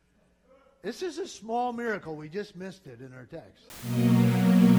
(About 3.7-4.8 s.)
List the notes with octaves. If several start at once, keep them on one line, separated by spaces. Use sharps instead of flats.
B2 F#3 A#3 D#5